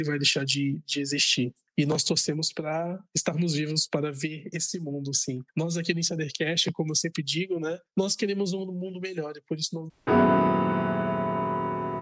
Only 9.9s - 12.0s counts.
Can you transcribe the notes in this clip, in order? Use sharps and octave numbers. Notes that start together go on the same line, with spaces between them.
D#1 F#2 G#3 B3 E4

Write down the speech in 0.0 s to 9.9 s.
vai deixar de, de existir. E nós torcemos para estarmos vivos para ver esse mundo, sim. Nós aqui no Insidercast, como eu sempre digo, né, nós queremos um mundo melhor e por isso nós